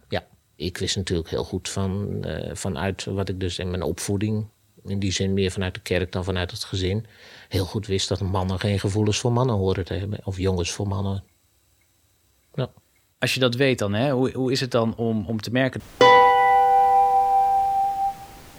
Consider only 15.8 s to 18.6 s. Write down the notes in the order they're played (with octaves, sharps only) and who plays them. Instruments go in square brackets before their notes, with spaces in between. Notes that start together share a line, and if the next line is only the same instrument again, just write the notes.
[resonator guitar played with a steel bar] B4 [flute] G5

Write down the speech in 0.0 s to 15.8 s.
Ja, ik wist natuurlijk heel goed van, eh, vanuit wat ik dus in mijn opvoeding, in die zin meer vanuit de kerk dan vanuit het gezin, heel goed wist dat mannen geen gevoelens voor mannen horen te hebben. Of jongens voor mannen. Nou, Als je dat weet dan, hè, hoe, hoe is het dan om, om te merken